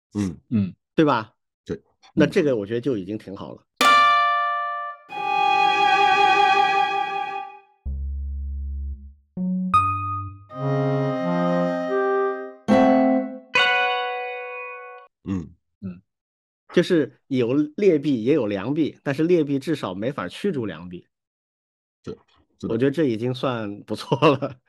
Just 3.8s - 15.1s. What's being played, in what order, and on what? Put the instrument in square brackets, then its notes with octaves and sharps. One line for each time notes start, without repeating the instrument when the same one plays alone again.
[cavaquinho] D5 F5
[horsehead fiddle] G4 G#5
[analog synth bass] C#2
F#3
[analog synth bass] G2 [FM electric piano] D#6
[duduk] C#3 [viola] C4 D#5
[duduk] F3
G4
[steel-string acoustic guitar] A3 C4 E5 F#5
[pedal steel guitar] B4 C#5 F#5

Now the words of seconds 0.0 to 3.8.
嗯嗯，对吧？对，那这个我觉得就已经挺好了。